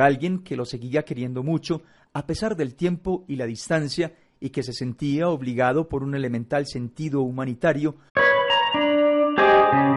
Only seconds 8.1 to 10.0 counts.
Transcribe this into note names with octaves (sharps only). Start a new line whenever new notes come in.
B4 C#5
A#5
D4
G4 G#4 C5 D#5 D6
C#3